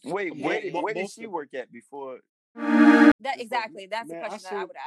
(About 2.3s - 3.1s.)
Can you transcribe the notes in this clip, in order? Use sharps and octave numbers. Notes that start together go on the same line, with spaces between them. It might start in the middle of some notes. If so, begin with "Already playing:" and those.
A#3 D4 D#4 G#5